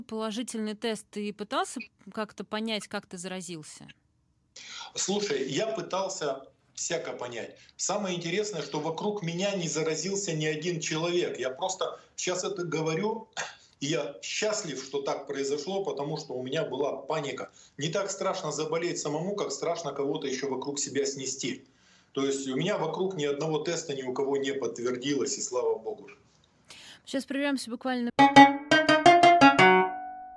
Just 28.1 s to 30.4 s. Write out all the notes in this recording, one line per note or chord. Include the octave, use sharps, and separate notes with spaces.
C#4
C#4
D#4
D#4
F4
F4
C#4
F#3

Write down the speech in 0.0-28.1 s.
положительный тест, ты пытался как-то понять, как ты заразился? Слушай, я пытался всяко понять. Самое интересное, что вокруг меня не заразился ни один человек. Я просто сейчас это говорю, и я счастлив, что так произошло, потому что у меня была паника. Не так страшно заболеть самому, как страшно кого-то еще вокруг себя снести. То есть у меня вокруг ни одного теста ни у кого не подтвердилось, и слава богу. Сейчас прервемся буквально